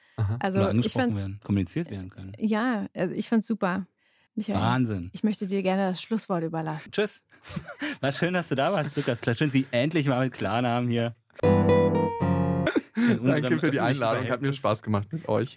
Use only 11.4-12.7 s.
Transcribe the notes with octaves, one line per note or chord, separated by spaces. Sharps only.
G2 E3 G#3 B3 D4 B4
B4
A#4
F#2 C#3 F3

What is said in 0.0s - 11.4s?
Aha. Also Oder ich angesprochen fand's, werden, kommuniziert werden können. ja, also ich fand's super. Michael, Wahnsinn. ich möchte dir gerne das Schlusswort überlassen. Tschüss. War schön, dass du da warst, Lukas. Klar, schön, Sie endlich mal mit Klarnamen hier.